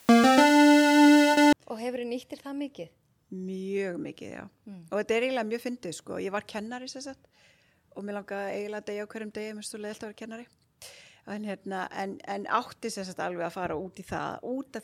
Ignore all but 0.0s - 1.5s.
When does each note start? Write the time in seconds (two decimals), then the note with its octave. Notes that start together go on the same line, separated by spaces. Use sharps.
0.09 A#3
0.24 C4
0.38 D4
1.36 D4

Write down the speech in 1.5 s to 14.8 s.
Og hefur þið nýttir það mikið? Mjög mikið, já. Og þetta er eiginlega mjög fyndið, sko. En, hérna, en, en átti sér sagt alveg að fara út í það, út af